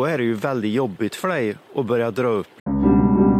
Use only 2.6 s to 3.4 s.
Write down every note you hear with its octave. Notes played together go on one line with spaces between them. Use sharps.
C#2
B2 G3 D4
C#2
B2 G3 D4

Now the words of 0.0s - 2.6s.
är det ju väldigt jobbigt för dig att börja dra upp,